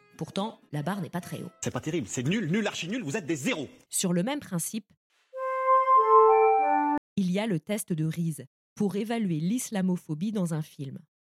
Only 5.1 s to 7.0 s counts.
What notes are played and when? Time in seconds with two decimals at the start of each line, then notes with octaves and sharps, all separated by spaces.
5.35 C5
5.65 C6
5.96 A4
6.27 G5
6.57 D4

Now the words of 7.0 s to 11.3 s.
il y a le test de Reese pour évaluer l'islamophobie dans un film.